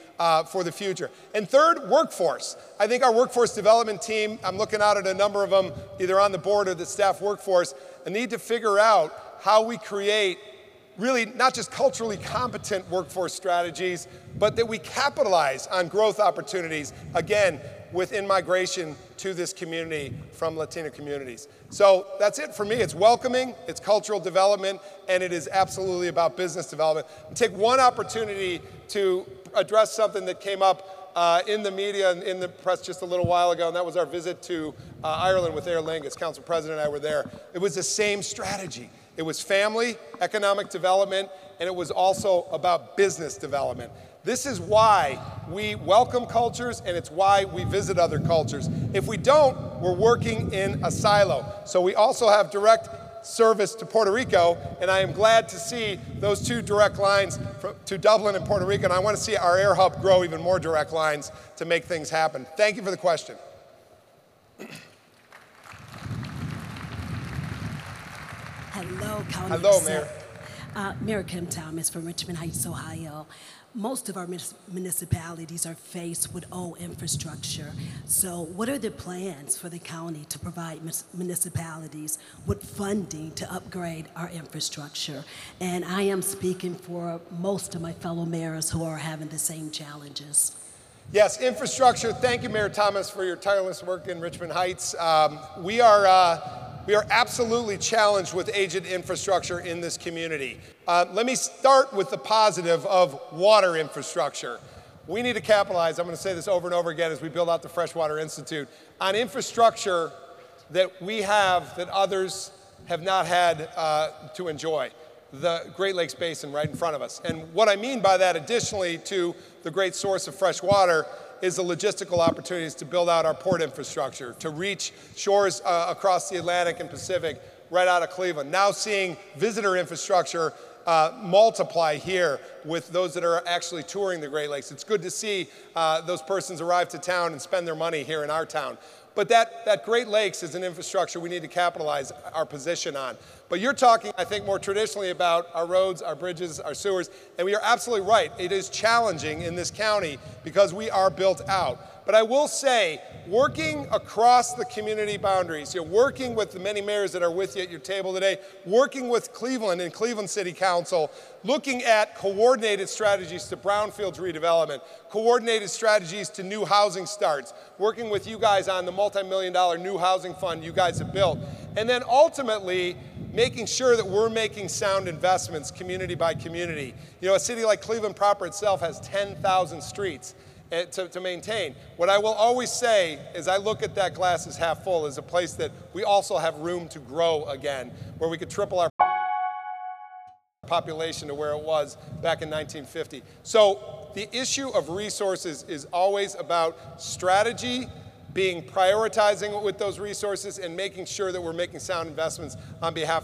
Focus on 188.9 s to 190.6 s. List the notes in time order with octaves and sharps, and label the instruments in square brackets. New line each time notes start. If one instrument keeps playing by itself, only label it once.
[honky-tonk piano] F#5 G#5 C#6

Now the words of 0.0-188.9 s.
uh, for the future. And third, workforce. I think our workforce development team, I'm looking out at a number of them, either on the board or the staff workforce, and need to figure out how we create really not just culturally competent workforce strategies, but that we capitalize on growth opportunities, again, with in-migration to this community from Latino communities. So that's it for me. It's welcoming, it's cultural development, and it is absolutely about business development. Take one opportunity to address something that came up uh, in the media and in the press just a little while ago, and that was our visit to uh, Ireland with Aer Lingus. Council President and I were there. It was the same strategy. It was family, economic development, and it was also about business development. This is why we welcome cultures and it's why we visit other cultures. If we don't, we're working in a silo. So we also have direct service to Puerto Rico, and I am glad to see those two direct lines to Dublin and Puerto Rico, and I want to see our air hub grow even more direct lines to make things happen. Thank you for the question. Hello, County Hello, Mayor. Uh, Mayor Kim Thomas from Richmond Heights, Ohio most of our municipalities are faced with old infrastructure. So what are the plans for the county to provide municipalities with funding to upgrade our infrastructure? And I am speaking for most of my fellow mayors who are having the same challenges. Yes, infrastructure. Thank you, Mayor Thomas, for your tireless work in Richmond Heights. Um, we are uh, we are absolutely challenged with aged infrastructure in this community. Uh, let me start with the positive of water infrastructure. We need to capitalize, I'm going to say this over and over again as we build out the Freshwater Institute, on infrastructure that we have that others have not had uh, to enjoy the Great Lakes Basin right in front of us. And what I mean by that, additionally to the great source of fresh water, is the logistical opportunities to build out our port infrastructure, to reach shores uh, across the Atlantic and Pacific right out of Cleveland. Now seeing visitor infrastructure uh, multiply here with those that are actually touring the Great Lakes. It's good to see uh, those persons arrive to town and spend their money here in our town. But that, that Great Lakes is an infrastructure we need to capitalize our position on. But you're talking, I think, more traditionally about our roads, our bridges, our sewers, and we are absolutely right. It is challenging in this county because we are built out. But I will say, working across the community boundaries, you know, working with the many mayors that are with you at your table today, working with Cleveland and Cleveland City Council, looking at coordinated strategies to brownfields redevelopment, coordinated strategies to new housing starts, working with you guys on the multi-million dollar new housing fund you guys have built, and then ultimately making sure that we're making sound investments community by community. You know, a city like Cleveland proper itself has 10,000 streets. Eh, to, to, maintain. What I will always say is I look at that glass as half full as a place that we also have room to grow again, where we could triple our